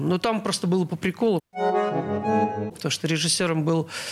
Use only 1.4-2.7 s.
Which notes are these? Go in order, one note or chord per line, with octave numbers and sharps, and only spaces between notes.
F#3 G#3 F#5
G#3 F#4 G#4
C#3 E3
G2 G#3
G#2 A3 G#5
G#2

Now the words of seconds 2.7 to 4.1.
потому что режиссером был